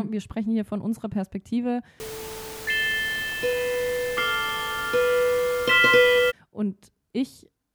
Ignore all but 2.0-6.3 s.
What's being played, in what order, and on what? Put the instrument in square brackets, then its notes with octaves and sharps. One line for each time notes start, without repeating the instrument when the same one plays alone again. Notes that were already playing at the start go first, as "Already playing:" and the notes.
Already playing: [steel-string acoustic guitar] A4
[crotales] A6 C7 E7 G7
[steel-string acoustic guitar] B4
[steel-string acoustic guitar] A4 [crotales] D6 F6 C7 G7
[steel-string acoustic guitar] B4
[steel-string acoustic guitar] C5 [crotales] F6 B6 E7 G7
[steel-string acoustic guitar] C5
B4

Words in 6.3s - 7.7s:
und ich,